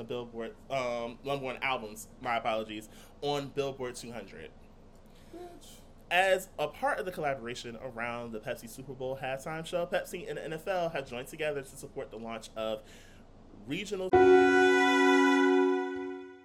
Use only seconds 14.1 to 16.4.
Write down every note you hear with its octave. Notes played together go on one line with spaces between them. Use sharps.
C#4 F#4 B4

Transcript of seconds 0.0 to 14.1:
the Billboard, um, number one albums, my apologies, on Billboard 200. Bitch. As a part of the collaboration around the Pepsi Super Bowl halftime show, Pepsi and the NFL have joined together to support the launch of Regional